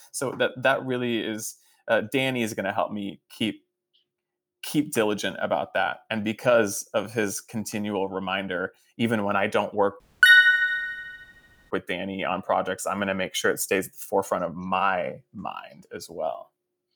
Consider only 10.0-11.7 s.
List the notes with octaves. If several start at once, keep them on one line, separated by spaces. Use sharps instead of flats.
F#6 A#6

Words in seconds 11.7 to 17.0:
with danny on projects i'm going to make sure it stays at the forefront of my mind as well